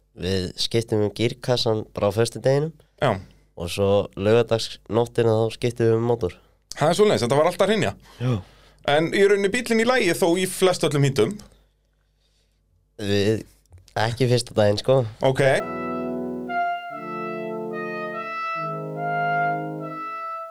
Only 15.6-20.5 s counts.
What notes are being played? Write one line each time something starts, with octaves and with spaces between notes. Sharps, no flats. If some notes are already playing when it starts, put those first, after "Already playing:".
Already playing: E2 B2 F#3 B3 E5
F5
D3 F3 A3 E5
D#5
E5
D#3 G#3 C4 D#4
F5
E5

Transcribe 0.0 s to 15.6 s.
Við skiptum um gírkassan bara á föstu deginum Já, og svo lögadagsnóttina þá skiptum við um mótor. það er svolítið, þetta var alltaf hrinja. Já. En í rauninni bílinn í lægi þó í flest öllum hýndum. Við, ekki fyrsta daginn sko, Ok,